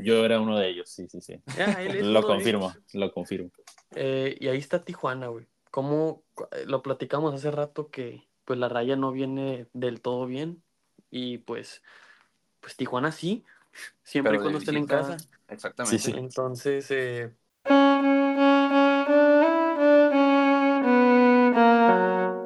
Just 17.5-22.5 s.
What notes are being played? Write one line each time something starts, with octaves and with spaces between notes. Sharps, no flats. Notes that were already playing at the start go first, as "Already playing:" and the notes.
C#4
C#4
C#4
C#4
D4
E4
D4
C#4
B3
A#3
F#3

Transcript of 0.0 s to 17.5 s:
yo era uno de ellos, sí, sí, sí. Ah, Lo confirmo, lo confirmo. Eh, y ahí está Tijuana, güey. Como lo platicamos hace rato que pues la raya no viene del todo bien. Y pues, pues Tijuana sí, siempre Pero y cuando estén en casa. Exactamente. Sí, sí. Entonces, eh,